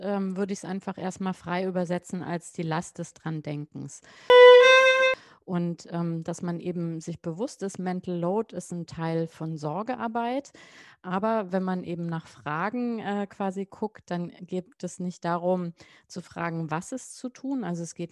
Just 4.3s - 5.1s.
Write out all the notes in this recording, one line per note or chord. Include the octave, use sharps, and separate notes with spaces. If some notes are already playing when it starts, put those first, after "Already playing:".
Already playing: B4
C5